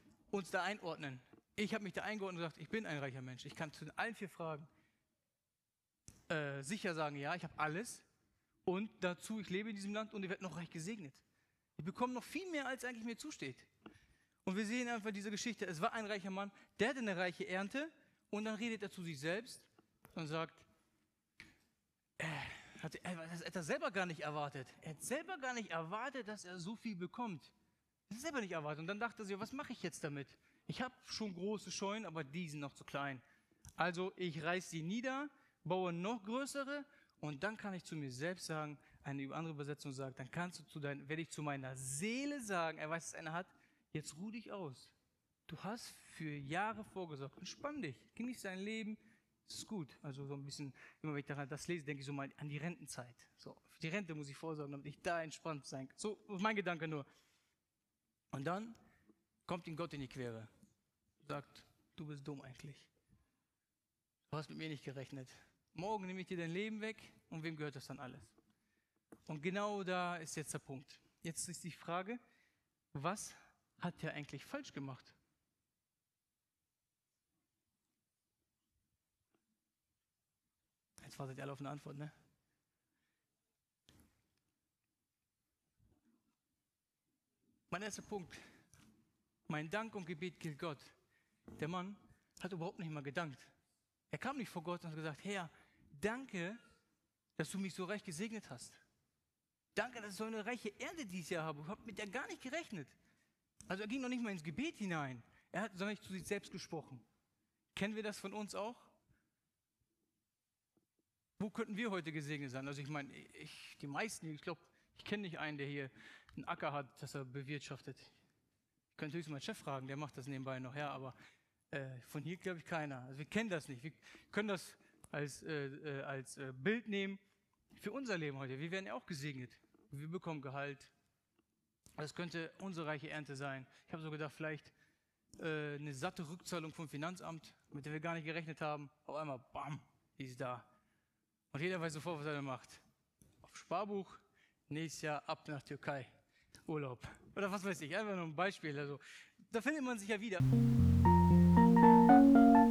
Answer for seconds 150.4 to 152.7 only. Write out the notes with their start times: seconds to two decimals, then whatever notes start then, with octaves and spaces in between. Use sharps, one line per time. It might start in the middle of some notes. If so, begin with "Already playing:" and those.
Already playing: C3
150.53 A#3
150.79 F2
151.05 F3 A#5
151.31 F3
151.57 A#3 A#5
151.76 A#5
151.83 A#3 A5
152.09 C#4 F#5
152.35 A#3 F5
152.55 A5